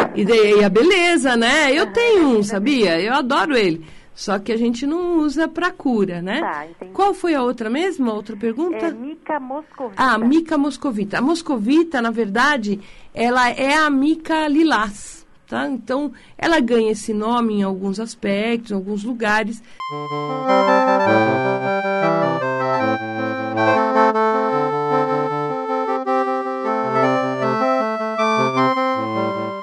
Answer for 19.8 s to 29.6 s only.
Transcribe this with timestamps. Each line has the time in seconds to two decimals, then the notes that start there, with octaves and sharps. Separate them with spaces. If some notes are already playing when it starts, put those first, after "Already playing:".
Already playing: C6
19.91 D3
20.10 D3
20.29 C4
20.48 G3 C6
20.67 C4 A5
20.87 G3 A5
20.99 A5
21.06 A2 G5
21.25 C3
21.44 G3
21.64 G3
21.83 G3
22.02 E3 E5
22.21 C3 D5
22.41 C3 C5
22.59 C4 E5
22.73 A5
22.79 A2 G5
22.99 A2
23.18 C4
23.37 A2
23.56 A3 G5
23.66 C5
23.75 C4 A4
23.95 A3 A4
24.14 A3 A4
24.33 C4
24.52 D3
24.71 D3
24.91 C4
25.10 D3
25.30 D3
25.49 C4
25.68 C4
25.87 C4 G4
26.06 C4 G4
26.26 C4
26.45 C4
26.64 A3 A4
26.84 C3
26.95 E5
27.03 C4 D5
27.22 C3
27.41 A3 E5
27.60 C4
27.80 A3
27.99 A3
28.18 A3 D6
28.38 C3
28.56 C4 C6
28.76 C4
28.96 A2
29.15 G3
29.34 A2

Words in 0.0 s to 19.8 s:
e daí a beleza, né? Eu tenho um, sabia? Eu adoro ele. Só que a gente não usa pra cura, né? Tá, entendi. Qual foi a outra mesmo? A outra pergunta? É Mica Moscovita. Ah, a mica moscovita. A moscovita, na verdade, ela é a mica lilás, tá? Então, ela ganha esse nome em alguns aspectos, em alguns lugares.